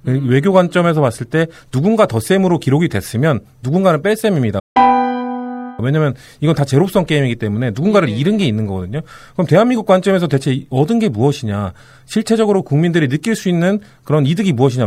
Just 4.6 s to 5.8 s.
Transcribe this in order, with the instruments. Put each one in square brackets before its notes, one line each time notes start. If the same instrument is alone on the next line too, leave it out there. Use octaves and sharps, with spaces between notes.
[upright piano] B3 G5 B5